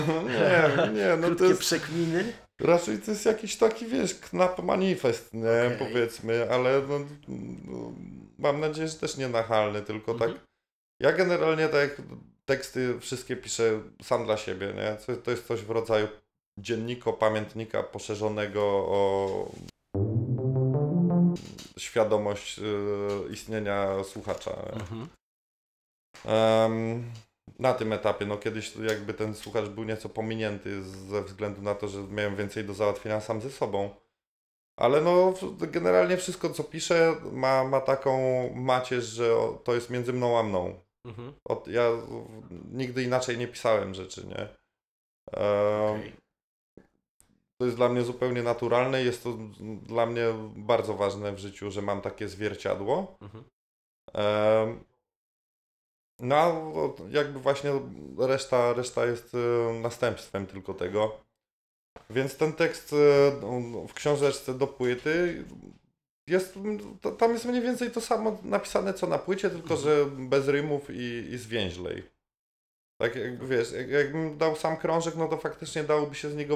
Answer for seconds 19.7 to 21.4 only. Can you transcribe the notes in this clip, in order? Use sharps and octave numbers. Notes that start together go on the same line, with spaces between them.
G2
A2
B2
C3
C3
C3
D3
F3
F3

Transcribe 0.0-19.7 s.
nie, nie, no to krótkie jest, przekminy. raczej to jest jakiś taki, wiesz, knap manifest, nie, Okej. powiedzmy, ale no, no, mam nadzieję, że też nie nachalny, tylko Mhm. tak, ja generalnie tak teksty wszystkie piszę sam dla siebie, nie, to, jest coś w rodzaju dzienniko, pamiętnika poszerzonego o